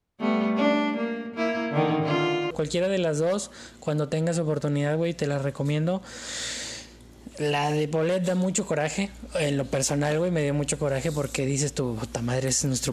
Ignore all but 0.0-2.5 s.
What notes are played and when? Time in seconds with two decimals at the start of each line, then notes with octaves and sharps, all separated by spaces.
0.20 G3 A3 B3
0.57 D4
0.97 A#3
1.35 A#3 E4
1.71 D3 D#3
2.03 D3 F4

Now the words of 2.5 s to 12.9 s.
Cualquiera de las dos, cuando tengas oportunidad, güey, te la recomiendo. La de Paulette da mucho coraje. En lo personal, güey, me dio mucho coraje porque dices tu puta madre es nuestro